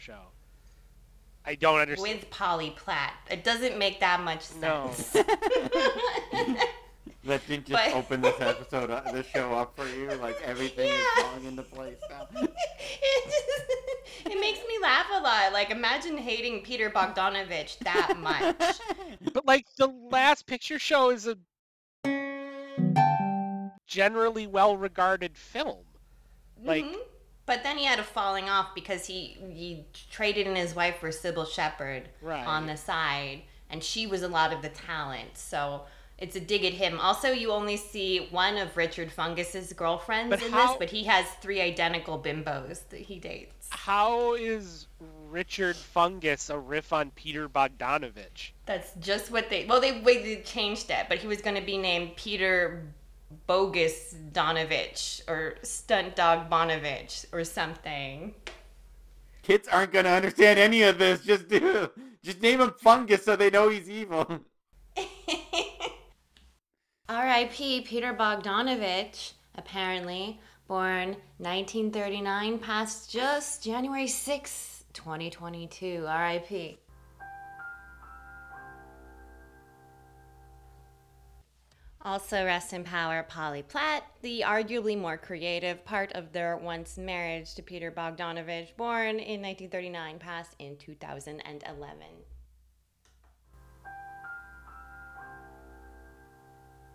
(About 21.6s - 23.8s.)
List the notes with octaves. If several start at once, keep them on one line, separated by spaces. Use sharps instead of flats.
C#4
D#3 F#3 B3
D3 F5 G5 A5
G3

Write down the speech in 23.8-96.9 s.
generally well-regarded film. Like Mhm. But then he had a falling off because he he traded in his wife for Cybill Shepherd Right. on the side, and she was a lot of the talent. So it's a dig at him. Also, you only see one of Richard Fungus's girlfriends But in how- this, but he has three identical bimbos that he dates. how is Richard Fungus a riff on Peter Bogdanovich? That's just what they. Well, they, they changed it, but he was going to be named Peter Bogus Donovich or Stunt Dog Bonovich or something. Kids aren't gonna understand any of this. Just do, just name him Fungus so they know he's evil. R.I.P. Peter Bogdanovich, apparently born 1939, passed just January 6, 2022. R.I.P. Also, rest in power, Polly Platt, the arguably more creative part of their once marriage to Peter Bogdanovich, born in 1939, passed in 2011.